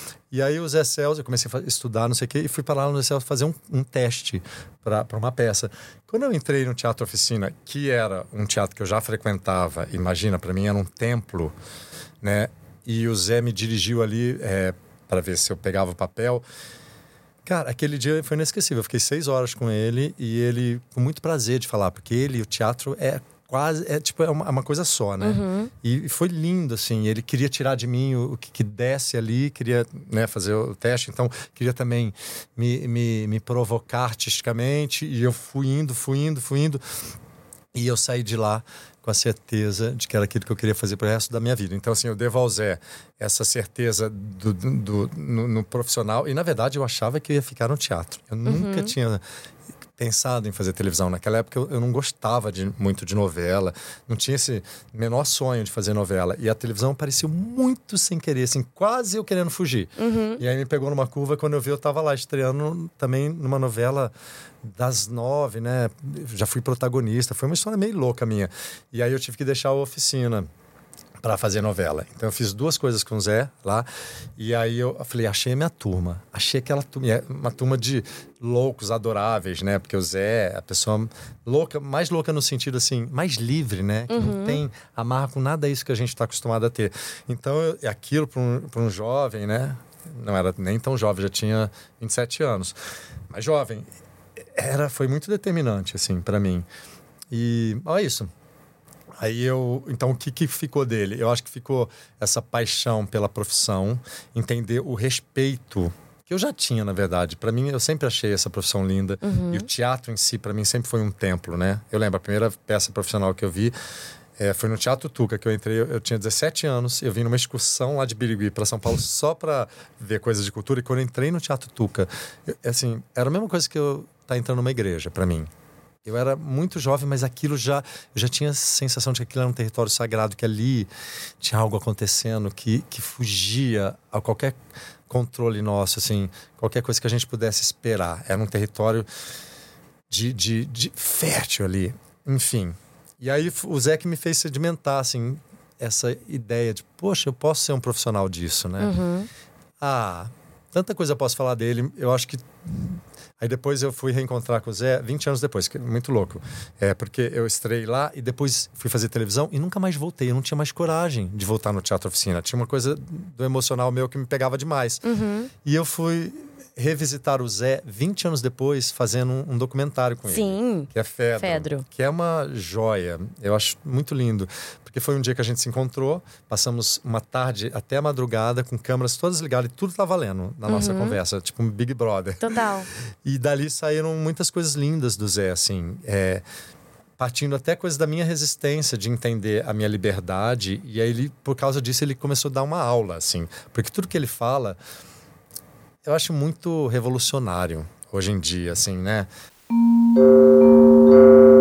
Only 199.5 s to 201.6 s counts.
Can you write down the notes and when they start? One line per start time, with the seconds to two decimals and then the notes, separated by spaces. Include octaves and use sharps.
199.70 A#3
200.16 G4 C5
200.61 A#3
201.07 G4 C5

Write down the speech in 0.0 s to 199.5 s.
E aí o Zé Celso, eu comecei a estudar, não sei o quê, e fui para lá no Zé Celso fazer um, um teste para uma peça. Quando eu entrei no Teatro Oficina, que era um teatro que eu já frequentava, imagina, para mim era um templo, né? E o Zé me dirigiu ali é, para ver se eu pegava o papel. Cara, aquele dia foi inesquecível. Eu fiquei seis horas com ele e ele, com muito prazer de falar, porque ele, o teatro é quase. É tipo, é uma, é uma coisa só, né? Uhum. E, foi lindo, assim. Ele queria tirar de mim o, o que, que desce ali, queria né, fazer o teste, então queria também me, me, me provocar artisticamente. E eu fui indo, fui indo, fui indo. E eu saí de lá com a certeza de que era aquilo que eu queria fazer para o resto da minha vida. Então, assim, eu devo ao Zé essa certeza do, do, do no, no, profissional. E, na verdade, eu achava que eu ia ficar no teatro. Eu uhum. nunca tinha pensado em fazer televisão. Naquela época eu, eu não gostava de, muito de novela, não tinha esse menor sonho de fazer novela. E a televisão apareceu muito sem querer, assim, quase eu querendo fugir. Uhum. E aí me pegou numa curva quando eu vi, eu estava lá estreando também numa novela das nove, né? Já fui protagonista, foi uma história meio louca minha. E aí eu tive que deixar a oficina para fazer novela. Então eu fiz duas coisas com o Zé lá. E aí eu falei, achei a minha turma. Achei aquela turma, é uma turma de loucos adoráveis, né? Porque o Zé é a pessoa louca, mais louca no sentido assim, mais livre, né? Que uhum. não tem amarra com nada isso que a gente está acostumado a ter. Então é aquilo para um, um jovem, né? Não era nem tão jovem, já tinha 27 anos. Mas jovem, era foi muito determinante assim para mim. E olha isso. Aí eu. Então, o que, que ficou dele? Eu acho que ficou essa paixão pela profissão, entender o respeito que eu já tinha, na verdade. Para mim, eu sempre achei essa profissão linda. Uhum. E o teatro em si, para mim, sempre foi um templo, né? Eu lembro, a primeira peça profissional que eu vi é, foi no Teatro Tuca que eu entrei. Eu, eu, tinha 17 anos. Eu vim numa excursão lá de Birigui para São Paulo só para ver coisas de cultura. E quando eu entrei no Teatro Tuca, eu, assim, era a mesma coisa que eu estar tá entrando numa igreja para mim. Eu era muito jovem, mas aquilo já. Eu já tinha a sensação de que aquilo era um território sagrado, que ali tinha algo acontecendo que, que fugia a qualquer controle nosso, assim, qualquer coisa que a gente pudesse esperar. Era um território de, de, de fértil ali. Enfim. E aí o Zé que me fez sedimentar, assim, essa ideia de, poxa, eu posso ser um profissional disso, né? Uhum. Ah, tanta coisa eu posso falar dele. Eu acho que Aí depois eu fui reencontrar com o Zé 20 anos depois, que é muito louco. É, porque eu estrei lá e depois fui fazer televisão e nunca mais voltei. Eu não tinha mais coragem de voltar no teatro oficina. Tinha uma coisa do emocional meu que me pegava demais. Uhum. E eu fui revisitar o Zé 20 anos depois, fazendo um, um documentário com Sim, ele. Sim. Que é Fedro, Fedro. Que é uma joia. Eu acho muito lindo. Porque foi um dia que a gente se encontrou, passamos uma tarde até a madrugada com câmeras todas ligadas e tudo tá valendo na nossa uhum. conversa, tipo um Big Brother. Total. E dali saíram muitas coisas lindas do Zé, assim. É, partindo até coisas da minha resistência de entender a minha liberdade. E aí, ele, por causa disso, ele começou a dar uma aula, assim. Porque tudo que ele fala, eu acho muito revolucionário hoje em dia, assim, né?